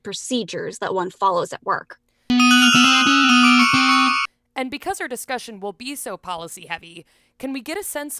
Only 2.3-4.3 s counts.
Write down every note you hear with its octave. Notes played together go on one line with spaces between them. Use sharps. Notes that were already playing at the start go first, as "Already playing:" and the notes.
Already playing: B3
D#6 D#7
F#6 F#7
F6 F7
B3 E6 E7
C4 E6 E7
C#4
C4
B3 D#6 D#7
D6 D7
C#6 C#7
C4 D6 D7
C#6 C#7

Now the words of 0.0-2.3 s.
procedures that one follows at work.